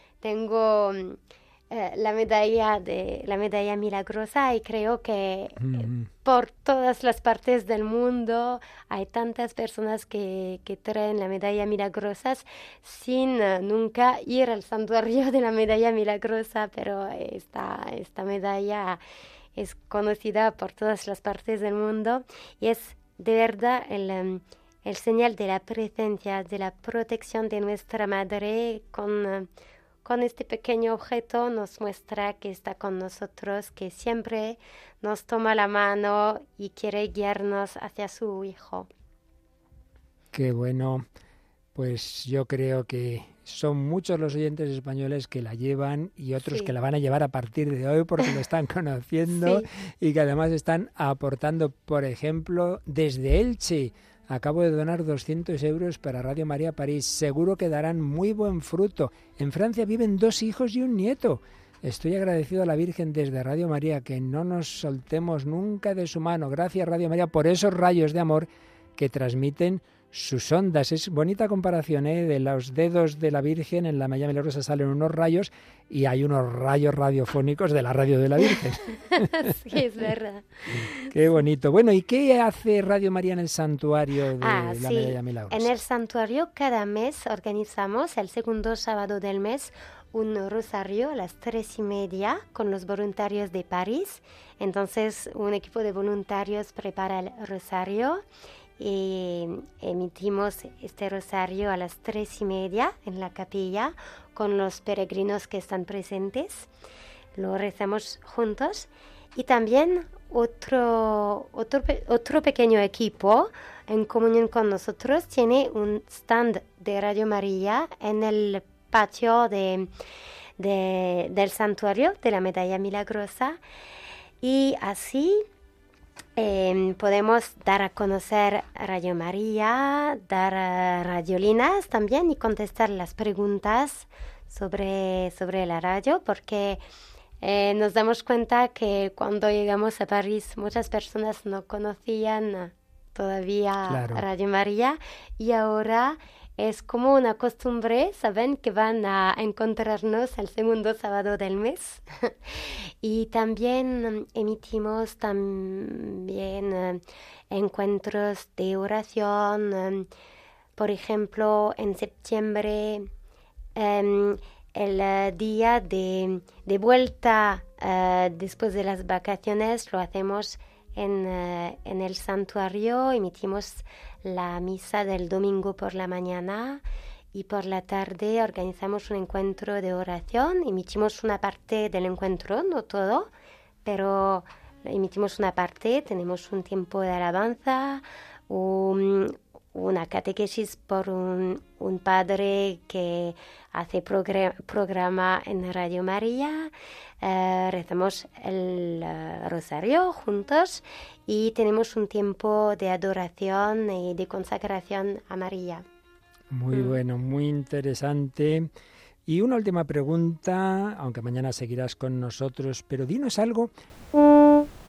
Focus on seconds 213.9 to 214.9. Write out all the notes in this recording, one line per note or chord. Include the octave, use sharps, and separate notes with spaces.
D4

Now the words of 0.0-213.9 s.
tengo mm, eh, la medalla de la medalla milagrosa y creo que eh, Mm, por todas las partes del mundo hay tantas personas que, que traen la medalla milagrosas sin eh, nunca ir al santuario de la medalla milagrosa, pero esta, esta medalla es conocida por todas las partes del mundo y es de verdad el, em, el señal de la presencia, de la protección de nuestra madre con, eh, con este pequeño objeto nos muestra que está con nosotros, que siempre nos toma la mano y quiere guiarnos hacia su hijo. Qué bueno. Pues yo creo que son muchos los oyentes españoles que la llevan y otros Sí. que la van a llevar a partir de hoy porque lo están conociendo Sí. y que además están aportando, por ejemplo, desde Elche. Acabo de donar 200 euros para Radio María París. Seguro que darán muy buen fruto. En Francia viven dos hijos y un nieto. Estoy agradecido a la Virgen desde Radio María que no nos soltemos nunca de su mano. Gracias Radio María por esos rayos de amor que transmiten sus ondas. Es bonita comparación, ¿eh? De los dedos de la Virgen en la Maya Milagrosa salen unos rayos y hay unos rayos radiofónicos de la radio de la Virgen. sí, es verdad. Qué bonito. Bueno, ¿y qué hace Radio María en el santuario de Ah, la sí. Medalla Milagrosa? En el santuario cada mes organizamos el segundo sábado del mes un rosario a las tres y media con los voluntarios de París. Entonces un equipo de voluntarios prepara el rosario y emitimos este rosario a las tres y media en la capilla con los peregrinos que están presentes. Lo rezamos juntos y también otro, otro, otro pequeño equipo en comunión con nosotros tiene un stand de Radio María en el patio de, de- del santuario de la Medalla Milagrosa y así eh, podemos dar a conocer Radio María, dar eh, radiolinas también y contestar las preguntas sobre, sobre la radio, porque eh, nos damos cuenta que cuando llegamos a París muchas personas no conocían todavía Claro. Radio María y ahora es como una costumbre, saben que van a encontrarnos el segundo sábado del mes. y también mm, emitimos también eh, encuentros de oración. eh, por ejemplo, en septiembre em, el eh, día de, de vuelta eh, después de las vacaciones lo hacemos en, eh, en el santuario, emitimos la misa del domingo por la mañana y por la tarde organizamos un encuentro de oración, emitimos una parte del encuentro, no todo, pero emitimos una parte, tenemos un tiempo de alabanza, un, una catequesis por un, un padre que hace progre- programa en Radio María, eh, rezamos el eh, rosario juntos y tenemos un tiempo de adoración y de consagración a María. Muy Mm. bueno, muy interesante. Y una última pregunta, aunque mañana seguirás con nosotros, pero dinos algo